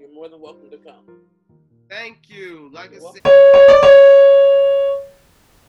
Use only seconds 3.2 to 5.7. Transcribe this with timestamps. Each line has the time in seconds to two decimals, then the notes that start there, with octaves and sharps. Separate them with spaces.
3.25 C#5
3.54 C#5
3.68 D5
3.83 C#5